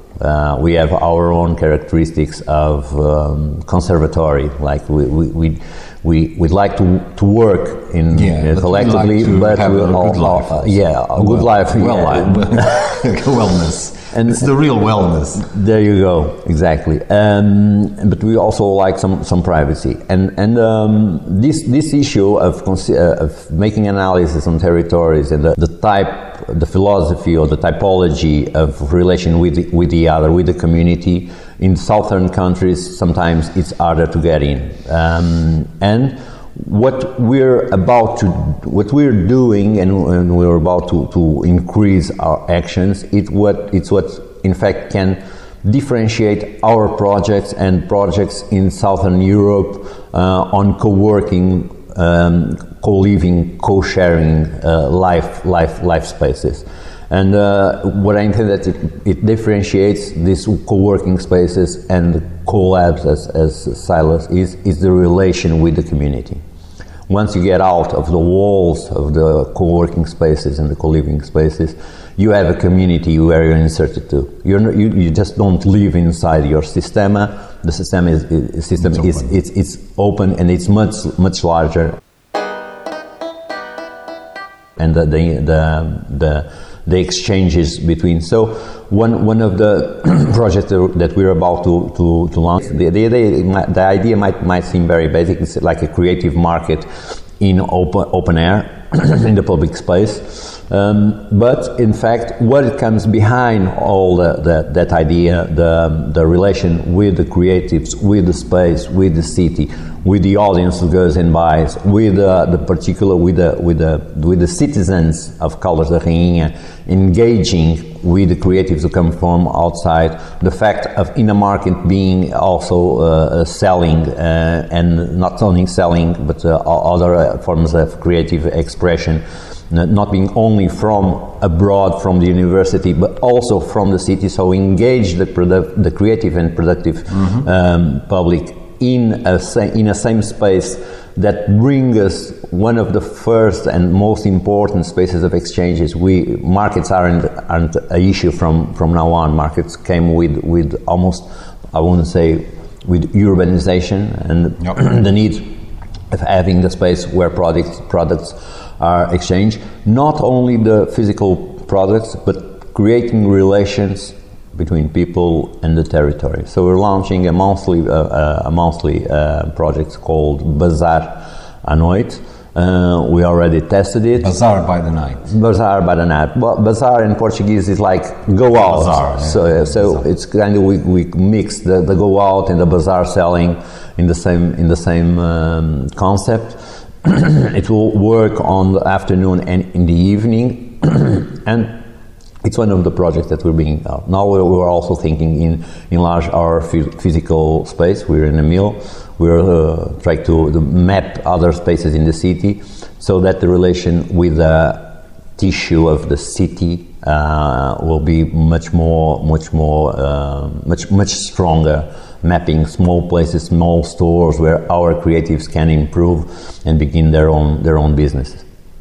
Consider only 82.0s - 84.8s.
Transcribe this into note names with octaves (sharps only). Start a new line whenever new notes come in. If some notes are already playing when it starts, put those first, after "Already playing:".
D#3 G3 B3 D#4 G#4
E4
D#4
E4
G3 B3 D#4 G4
E4
E4
G4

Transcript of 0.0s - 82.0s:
Uh, we have our own characteristics of um, conservatory, like we, we, we, we, would like to, to work in yeah, uh, collectively, but, like but we all, all, yeah, a good life, well, yeah. life, wellness and it's the real wellness. There you go, exactly. Um, but we also like some, some privacy, and and um, this this issue of uh, of making analysis on territories and the, the type, the philosophy or the typology of relation with the, with the other, with the community. In southern countries, sometimes it's harder to get in, um, and what we're about to what we're doing and, and, we're about to, to increase our actions it's what it's what in fact can differentiate our projects and projects in southern europe uh, on co-working um, co-living co-sharing uh, life life life spaces. And uh, what I intend that it, it, differentiates these co-working spaces and co-labs as, as Silos is, is the relation with the community once you get out of the walls of the co-working spaces and the co-living spaces, you have a community where you're inserted to. You're, you, you just don't live inside your systema. The system is, is system it's is it's, it's open and it's much much larger,